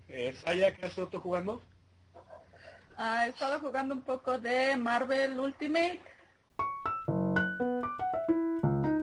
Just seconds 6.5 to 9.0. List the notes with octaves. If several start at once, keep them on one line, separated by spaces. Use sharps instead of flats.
C#6
E6
F#1
F#6
B3
D6
F#5
E5
E4
C#2
D#4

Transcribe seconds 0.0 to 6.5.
Eh, Saya, ¿qué has estado tú jugando? ah, he estado jugando un poco de Marvel Ultimate,